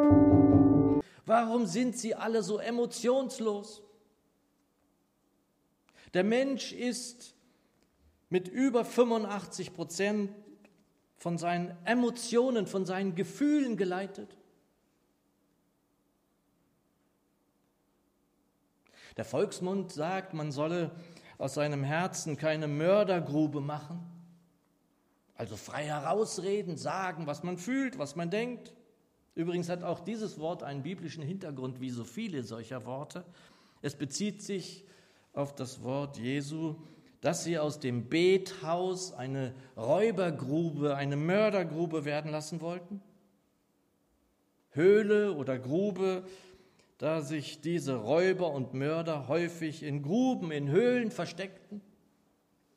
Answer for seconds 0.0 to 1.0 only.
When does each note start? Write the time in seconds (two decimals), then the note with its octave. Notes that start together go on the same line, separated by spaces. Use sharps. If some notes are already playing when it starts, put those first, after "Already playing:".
Already playing: D4
0.10 A1
0.31 A1
0.52 A1
0.73 D3